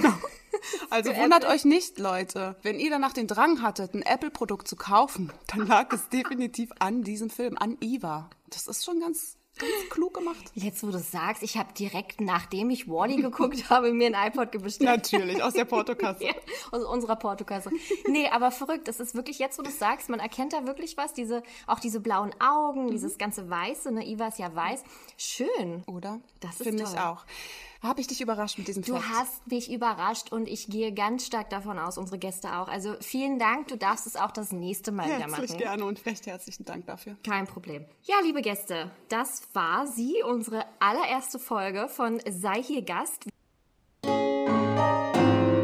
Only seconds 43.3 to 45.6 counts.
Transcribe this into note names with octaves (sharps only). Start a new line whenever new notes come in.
C#4 G#4
A2 G#3 C#6
D5 D#5 A#5
E2 G#2 F3 C4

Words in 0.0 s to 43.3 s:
Genau. Also wundert euch nicht, Leute. Wenn ihr danach den Drang hattet, ein Apple-Produkt zu kaufen, dann lag es definitiv an diesem Film, an Eva. Das ist schon ganz ganz klug gemacht. Jetzt, wo du sagst, ich habe direkt, nachdem ich Wally geguckt habe, mir ein iPod bestellt. Natürlich, aus der Portokasse. ja, aus unserer Portokasse. Nee, aber verrückt. Das ist wirklich, jetzt, wo du sagst, man erkennt da wirklich was. Diese, auch diese blauen Augen, mhm. dieses ganze Weiße, ne? Iva ist ja weiß. Schön. Oder? Das ist Finde ich auch. Habe ich dich überrascht mit diesem Du Fact? hast mich überrascht und ich gehe ganz stark davon aus, unsere Gäste auch. Also vielen Dank, du darfst es auch das nächste Mal Herzlich wieder machen. Herzlich gerne und recht herzlichen Dank dafür. Kein Problem. Ja, liebe Gäste, das war sie, unsere allererste Folge von Sei hier Gast.